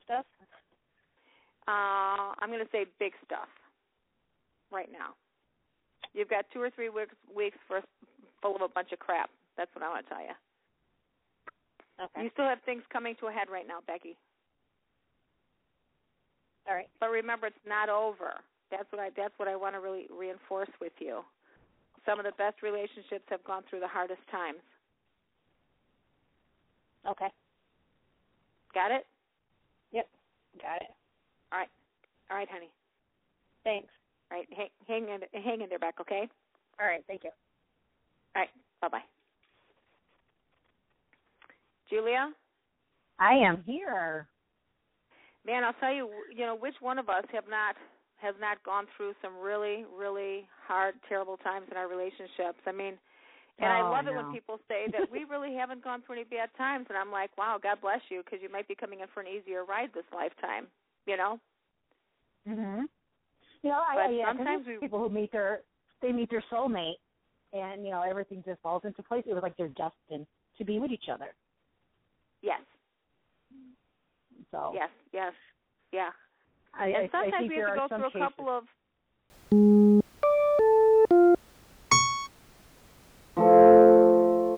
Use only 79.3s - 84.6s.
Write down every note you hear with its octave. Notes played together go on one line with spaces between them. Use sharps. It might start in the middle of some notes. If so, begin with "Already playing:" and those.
G#3
D5
A4
F4
C#6
F3 A3 A4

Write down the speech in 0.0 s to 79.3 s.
stuff. Uh, I'm going to say big stuff right now. You've got two or three weeks, weeks for, full of a bunch of crap. That's what I want to tell you. Okay. You still have things coming to a head right now, Becky. All right. But remember, it's not over. That's what I. That's what I want to really reinforce with you. Some of the best relationships have gone through the hardest times. Okay. Got it? Yep. Got it. All right. All right, honey. Thanks. All right. Hang, hang in. Hang in there, back. Okay. All right. Thank you. All right. Bye bye. Julia, I am here. man, I'll tell you. You know, which one of us have not has not gone through some really, really hard, terrible times in our relationships? I mean, and I Oh, love it when people say that we really haven't gone through any bad times, and I'm like, wow, God bless you, because you might be coming in for an easier ride this lifetime. You know? Mhm. You know, I, But I yeah, sometimes we- people who meet their they meet their soulmate, and you know everything just falls into place. It was like they're destined to be with each other. Yes. So Yes. Yes. Yeah. I, and I, I sometimes think we have to go through a cases. couple of